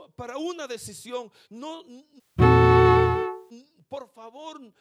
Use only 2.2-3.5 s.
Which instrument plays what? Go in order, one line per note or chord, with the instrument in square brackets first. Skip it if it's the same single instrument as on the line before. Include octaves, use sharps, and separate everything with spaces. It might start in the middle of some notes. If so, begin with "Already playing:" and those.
[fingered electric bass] E2 A#2 C4 [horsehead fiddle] F#4 A4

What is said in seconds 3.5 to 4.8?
por favor,